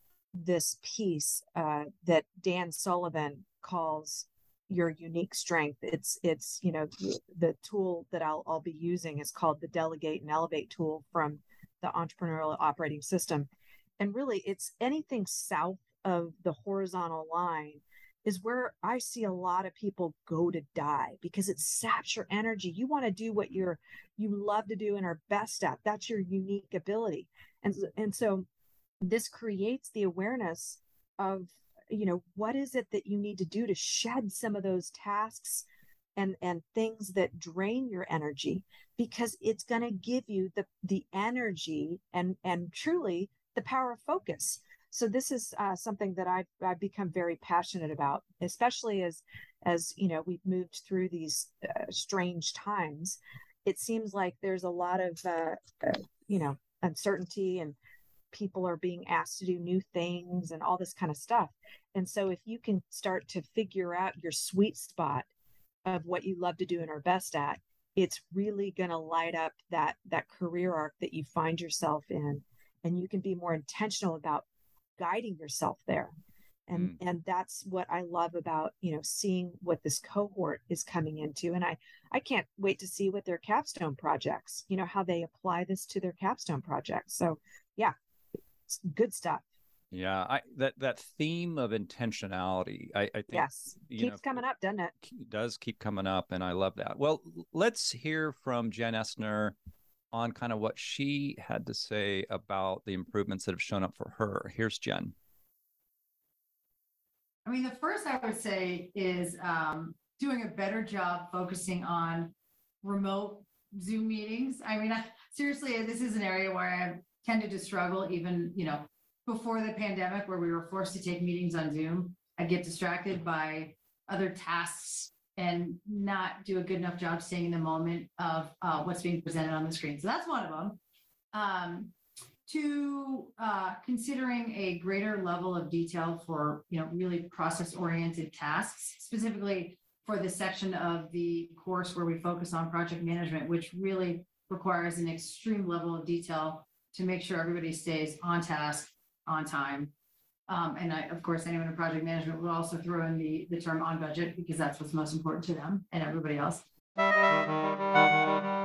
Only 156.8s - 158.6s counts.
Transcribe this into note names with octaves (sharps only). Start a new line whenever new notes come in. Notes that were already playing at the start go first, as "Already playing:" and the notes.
G3 E5
G3 D#5
E5
D#3
D#3
G3
G3
D#3 F#5
D#3
G3
G3